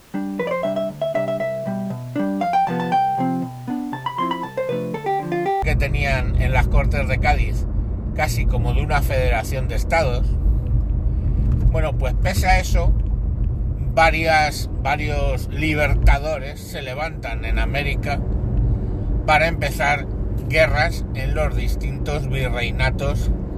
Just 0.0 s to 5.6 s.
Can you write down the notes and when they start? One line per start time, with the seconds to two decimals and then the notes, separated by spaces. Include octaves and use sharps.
0.14 G3 D4
0.39 F2 B4
0.47 D5
0.51 C5
0.63 C3 G3 D4 E5
0.76 E5
0.89 D2
1.02 E5
1.14 C3 G3 D4 E5
1.28 E5
1.40 C2 E5
1.66 B2 G3
1.90 B2
2.16 G3 D4
2.41 F2 F5
2.53 G5
2.67 C3 F3 B3 A5
2.80 A5
2.91 C2 G5
3.17 C3 F3 C4
3.42 B2
3.68 B3 D4
3.92 C3 A5
4.06 B5
4.18 F3 C4 E4 C6
4.31 B5
4.43 C2 A5
4.57 C5
4.68 C3 F3 A3 D4 B4
4.94 D2 A4
5.06 G4
5.19 D3 F3
5.32 F4
5.46 G4